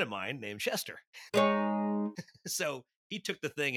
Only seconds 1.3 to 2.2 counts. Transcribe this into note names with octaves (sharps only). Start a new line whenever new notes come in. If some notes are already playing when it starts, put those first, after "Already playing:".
G#3 D#4 C#5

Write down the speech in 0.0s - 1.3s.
of mine named Chester.